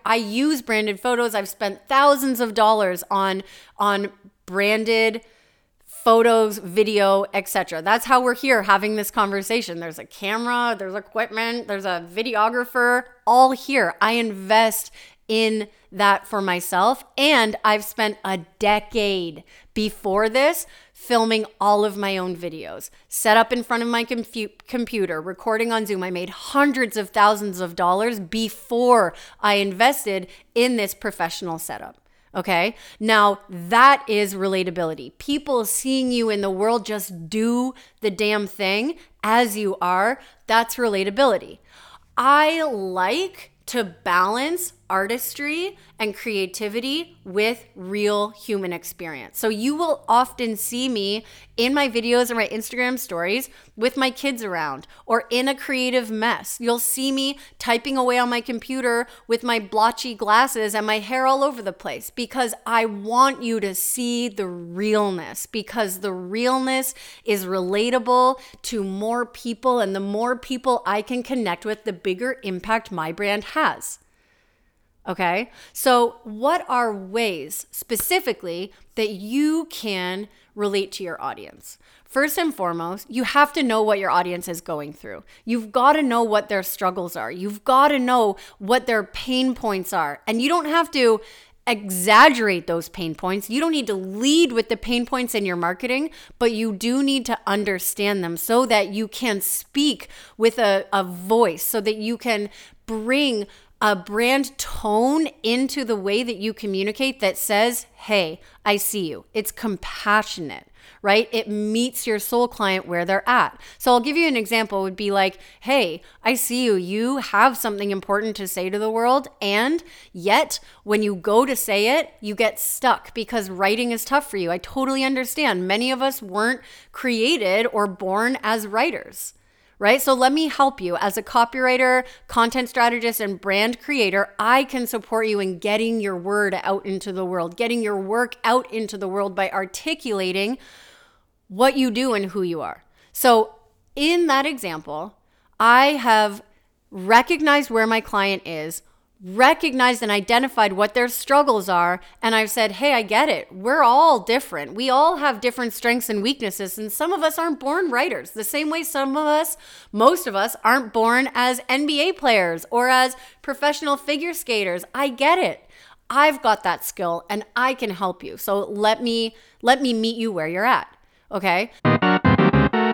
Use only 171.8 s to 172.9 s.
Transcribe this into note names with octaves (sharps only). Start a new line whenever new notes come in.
A#2 D#3 B3 G4 D#5 C6
F#3 D4 A#4 F#5 C#6 F6
F2 G#2 C3 B3 G5 C6
D#3 F#3 G3 A#3 C4 G4
D2 C#3 G#3 C4 G4
A3 F#4 A#4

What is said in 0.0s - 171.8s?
I use branded photos. I've spent thousands of dollars on on branded photos, video, etc. That's how we're here having this conversation. There's a camera, there's equipment, there's a videographer, all here. I invest in that for myself. And I've spent a decade before this filming all of my own videos, set up in front of my computer, recording on Zoom. I made hundreds of thousands of dollars before I invested in this professional setup. Okay. Now that is relatability. People seeing you in the world just do the damn thing as you are. That's relatability. I like to balance artistry and creativity with real human experience. So you will often see me in my videos or my Instagram stories with my kids around or in a creative mess. You'll see me typing away on my computer with my blotchy glasses and my hair all over the place because I want you to see the realness because the realness is relatable to more people and the more people I can connect with, the bigger impact my brand has. Okay. So, what are ways specifically that you can relate to your audience? First and foremost, you have to know what your audience is going through. You've got to know what their struggles are. You've got to know what their pain points are. And you don't have to exaggerate those pain points. You don't need to lead with the pain points in your marketing, but you do need to understand them so that you can speak with a, a voice, so that you can bring a brand tone into the way that you communicate that says, Hey, I see you. It's compassionate, right? It meets your soul client where they're at. So I'll give you an example it would be like, Hey, I see you. You have something important to say to the world. And yet, when you go to say it, you get stuck because writing is tough for you. I totally understand. Many of us weren't created or born as writers right? So let me help you as a copywriter, content strategist, and brand creator. I can support you in getting your word out into the world, getting your work out into the world by articulating what you do and who you are. So in that example, I have recognized where my client is recognized and identified what their struggles are. And I've said, hey, I get it. We're all different. We all have different strengths and weaknesses. And some of us aren't born writers, the same way some of us, most of us, aren't born as NBA players or as professional figure skaters. I get it. I've got that skill and I can help you. So let me let me meet you where you're at. Okay?